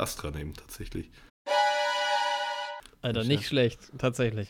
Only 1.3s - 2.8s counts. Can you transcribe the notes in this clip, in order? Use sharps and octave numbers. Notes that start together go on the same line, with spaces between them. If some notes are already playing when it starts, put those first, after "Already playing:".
D5 G#5 A#5 B5 F#6